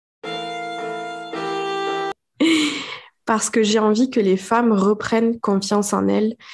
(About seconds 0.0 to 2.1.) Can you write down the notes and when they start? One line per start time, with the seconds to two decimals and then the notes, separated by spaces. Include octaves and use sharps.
0.24 E3 A3 E4 A#4 F5
0.78 E3 A3 E4 A#4
1.33 E3 A3 E4 G4 A#4
1.87 E3 A3 E4 A#4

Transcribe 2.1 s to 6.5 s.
parce que j'ai envie que les femmes reprennent confiance en elles,